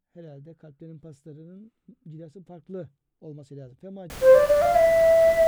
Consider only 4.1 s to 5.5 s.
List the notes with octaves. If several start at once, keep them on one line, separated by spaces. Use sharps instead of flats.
C5
D5
D5
F5
E5